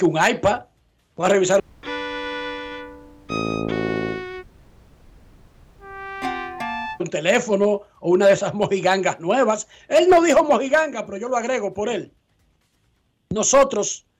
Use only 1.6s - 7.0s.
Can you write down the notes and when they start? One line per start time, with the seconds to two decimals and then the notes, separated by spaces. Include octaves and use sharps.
1.83 D4 B4
3.30 A1 D#6
3.69 F#4
5.81 G4
6.22 C4 F4 F#5
6.60 A#3 A5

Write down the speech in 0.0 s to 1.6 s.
un iPad o a revisar